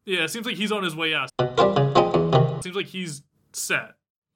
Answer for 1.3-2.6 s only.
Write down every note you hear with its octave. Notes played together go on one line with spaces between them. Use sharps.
B2
G3 C4 F4 A#4
C#3
F3 G#3 C4 D#4
E2
C3 D#3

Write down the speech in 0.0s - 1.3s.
yeah, it seems like he's on his way out.